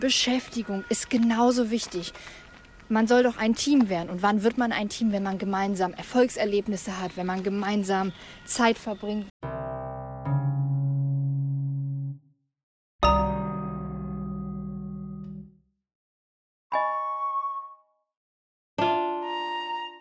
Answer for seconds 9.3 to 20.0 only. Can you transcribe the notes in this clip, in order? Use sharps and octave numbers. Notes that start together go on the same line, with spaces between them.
C2
C#3
C2 D#3 F#3 G3 D5 A#5 D#6
D#5 G#5 B5 C#6
D4 F4
A#5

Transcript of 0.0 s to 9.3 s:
Beschäftigung ist genauso wichtig. Man soll doch ein Team werden. Und wann wird man ein Team, wenn man gemeinsam Erfolgserlebnisse hat, wenn man gemeinsam Zeit verbringt,